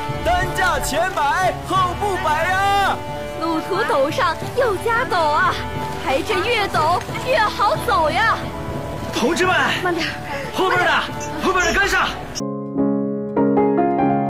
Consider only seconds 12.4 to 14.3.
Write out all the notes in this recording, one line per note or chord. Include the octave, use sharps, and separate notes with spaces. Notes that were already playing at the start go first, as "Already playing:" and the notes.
Already playing: C#3 G#3 C#4 C5 C6
C#3 G#3 C#4
C#3 G#3 C#4 A#4 A#5
G#4 G#5
F4 F5
C#3 G#3 C#4 G5
F5